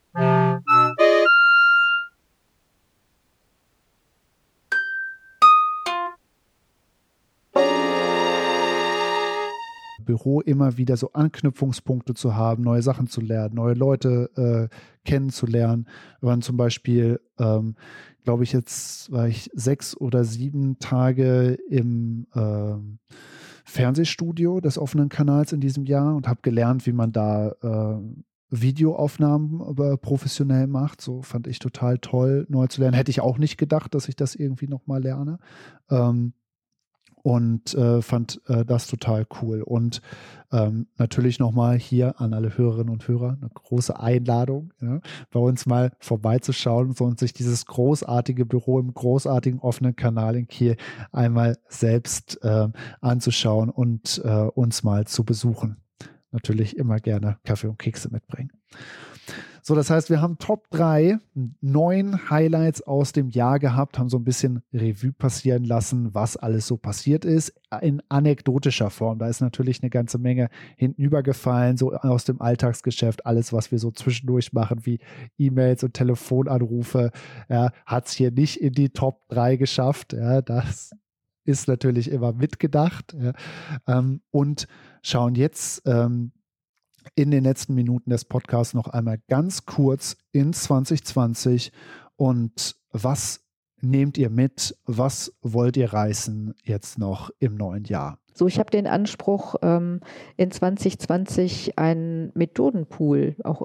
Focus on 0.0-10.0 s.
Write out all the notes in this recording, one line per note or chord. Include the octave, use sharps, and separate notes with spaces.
C3 F3
B2 D4 E6
F4 G#4 D5 D#5
F6
G6
D#6
F4
F2 F3 C#4 D4 F#4 G#4 D5 A#5